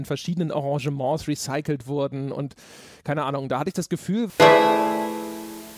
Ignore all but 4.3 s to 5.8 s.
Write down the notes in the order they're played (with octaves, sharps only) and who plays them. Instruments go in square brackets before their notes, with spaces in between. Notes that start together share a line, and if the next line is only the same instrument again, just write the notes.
[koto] F3 A3 [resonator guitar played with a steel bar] E4 G#4 E5 [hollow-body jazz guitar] B4 D5